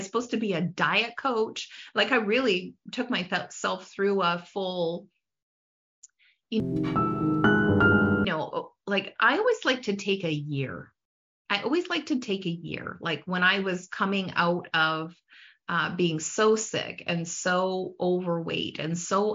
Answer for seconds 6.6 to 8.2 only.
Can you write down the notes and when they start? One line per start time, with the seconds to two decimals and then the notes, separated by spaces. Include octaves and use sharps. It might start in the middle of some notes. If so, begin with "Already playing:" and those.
Already playing: C3 F3
6.72 D#3
6.96 G#3 E6
7.21 D#3
7.44 G#3 F#6
7.68 G2
7.80 F6
7.92 G#3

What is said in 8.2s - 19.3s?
know, like I always like to take a year. I always like to take a year. Like when I was coming out of uh, being so sick and so overweight and so